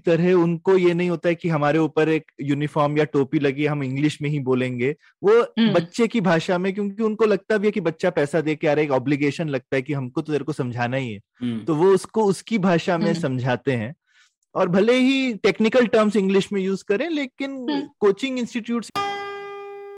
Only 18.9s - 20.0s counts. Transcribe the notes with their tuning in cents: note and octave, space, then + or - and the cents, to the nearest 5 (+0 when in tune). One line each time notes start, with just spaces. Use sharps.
G4 +45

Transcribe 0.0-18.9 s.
तरह उनको ये नहीं होता है कि हमारे ऊपर एक यूनिफॉर्म या टोपी लगी हम इंग्लिश में ही बोलेंगे। वो हम्म। बच्चे की भाषा में क्योंकि उनको लगता भी है कि बच्चा पैसा दे के आ रहा है एक ऑब्लिगेशन लगता है कि हमको तो तेरे को समझाना ही है। हम्म। तो वो उसको उसकी भाषा में हम्म। समझाते हैं। और भले ही टेक्निकल टर्म्स इंग्लिश में यूज़ करें लेकिन। कोचिंग इंस्टीट्यूट्स